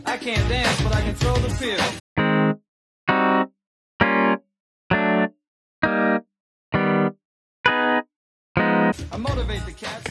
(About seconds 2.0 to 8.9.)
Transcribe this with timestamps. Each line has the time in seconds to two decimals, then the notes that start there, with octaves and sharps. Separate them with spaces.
2.18 D#3 G#3 C4
3.09 G3 C4 D#4 F#4
4.01 G3 A#3 C#4 F4
4.91 F#3 A3 D4
5.83 G3 A#3 D#4
6.74 D#3 G3 B3
7.66 B3 D#4 G#4 B4
8.57 F3 G#3 B3 D#4